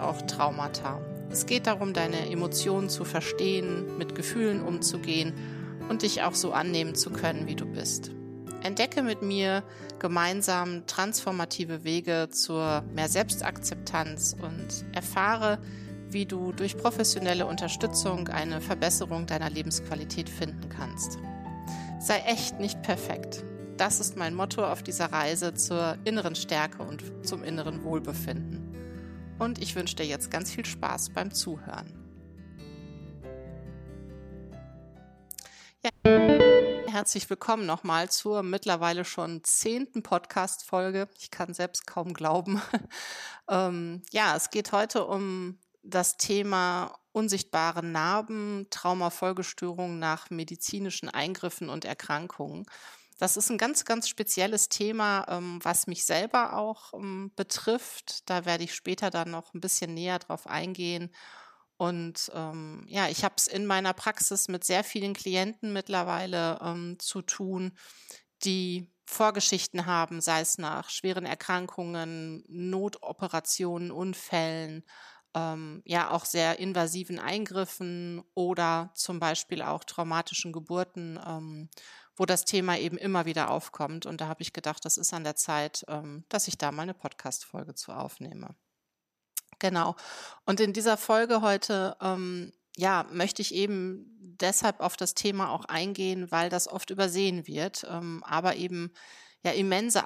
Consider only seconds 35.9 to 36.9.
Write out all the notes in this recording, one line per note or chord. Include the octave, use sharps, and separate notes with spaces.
A3
E4
D4
B4